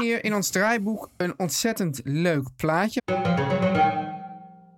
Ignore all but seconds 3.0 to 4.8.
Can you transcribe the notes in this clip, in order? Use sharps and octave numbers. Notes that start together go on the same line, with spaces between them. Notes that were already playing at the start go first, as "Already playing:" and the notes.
F#3
F3
C#3
F#3
F#3
D#3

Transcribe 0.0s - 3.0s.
hier in ons draaiboek een ontzettend leuk plaatje.